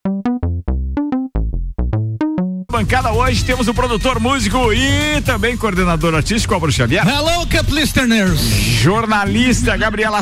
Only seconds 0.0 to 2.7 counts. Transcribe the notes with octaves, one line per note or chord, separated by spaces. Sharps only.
G3
B3
F2
C2
D4
C4
A1
F1
B1
A2
D#4
F#3